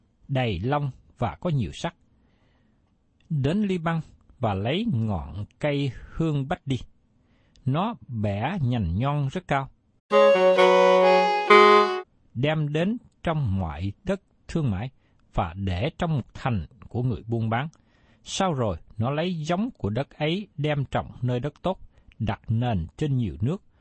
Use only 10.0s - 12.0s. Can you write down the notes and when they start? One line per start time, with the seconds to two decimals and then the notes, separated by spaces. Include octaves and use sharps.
10.11 G#3 C#5
10.34 F#3
10.57 F#3 B4
11.03 G#4
11.50 G#3 F#4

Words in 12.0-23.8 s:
đem đến trong mọi đất thương mại và để trong một thành của người buôn bán. Sau rồi, nó lấy giống của đất ấy đem trồng nơi đất tốt, đặt nền trên nhiều nước